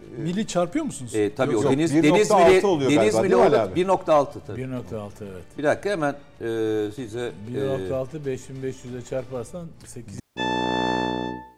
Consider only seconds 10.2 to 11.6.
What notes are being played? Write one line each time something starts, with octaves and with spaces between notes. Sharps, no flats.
B1 A5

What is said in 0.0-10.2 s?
Mili çarpıyor musunuz? E, tabii Yok, o deniz 1.6 deniz mili oluyor deniz mili değil mi Ali orada abi? 1.6 tabii. 1.6 evet. Bir dakika hemen e, size e, 1.6 5500'e çarparsan 8.